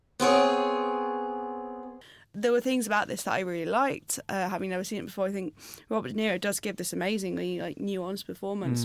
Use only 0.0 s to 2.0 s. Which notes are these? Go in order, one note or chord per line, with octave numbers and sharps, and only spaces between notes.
B3 C4 G#4 C#5